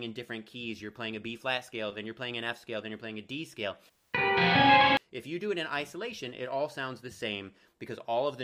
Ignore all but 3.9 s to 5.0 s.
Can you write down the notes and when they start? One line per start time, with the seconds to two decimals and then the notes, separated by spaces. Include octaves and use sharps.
4.15 G4 A#4 B4
4.38 F3 B3
4.55 D2 C#4 G#5
4.69 C5
4.81 C#4 E4 C#6